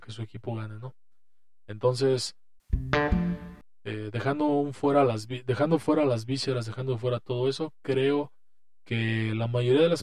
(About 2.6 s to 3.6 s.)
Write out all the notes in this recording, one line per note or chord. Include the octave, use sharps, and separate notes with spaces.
C3
D3
F3